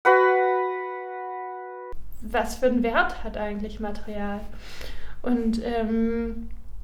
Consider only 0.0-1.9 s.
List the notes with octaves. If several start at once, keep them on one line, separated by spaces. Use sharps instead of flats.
F#4 B4 F#5